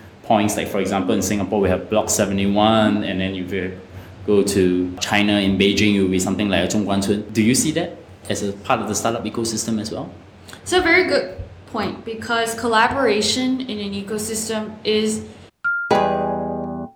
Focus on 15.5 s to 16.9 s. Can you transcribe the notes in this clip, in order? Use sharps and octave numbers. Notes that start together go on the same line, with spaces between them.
F6
E2 G3 G#3 G#4 B4 G5